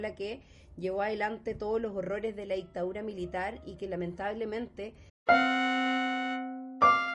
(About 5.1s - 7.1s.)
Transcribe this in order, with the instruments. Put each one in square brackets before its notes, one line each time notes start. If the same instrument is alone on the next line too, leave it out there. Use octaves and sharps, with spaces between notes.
[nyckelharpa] C4 F#5 [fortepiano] F5
[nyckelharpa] F5 [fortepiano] D6